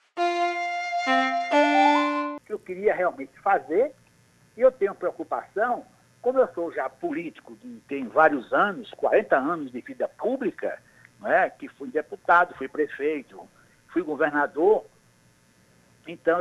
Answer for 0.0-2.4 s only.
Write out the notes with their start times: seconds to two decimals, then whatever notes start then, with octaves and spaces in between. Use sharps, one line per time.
0.18 F4 F5
1.07 C4
1.51 D4 D5
1.63 F5
1.74 G5
1.85 A5
1.95 C6